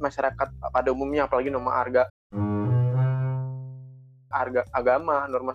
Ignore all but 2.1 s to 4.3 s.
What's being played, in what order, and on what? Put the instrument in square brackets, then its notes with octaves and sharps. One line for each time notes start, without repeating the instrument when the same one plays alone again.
[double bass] G#2
B2
C3